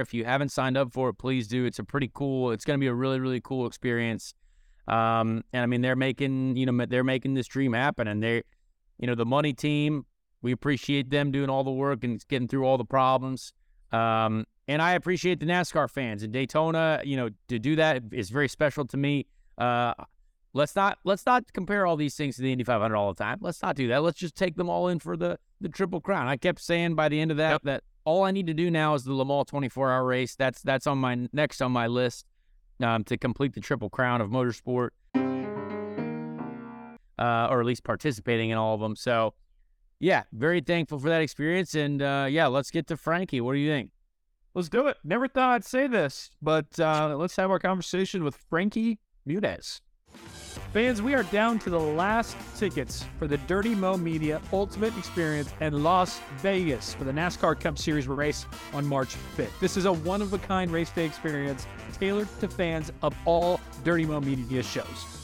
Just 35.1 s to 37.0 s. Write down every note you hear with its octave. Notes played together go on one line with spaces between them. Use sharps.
G2 C3 C4
G#3
G2
G#3
D#3 A#3
C2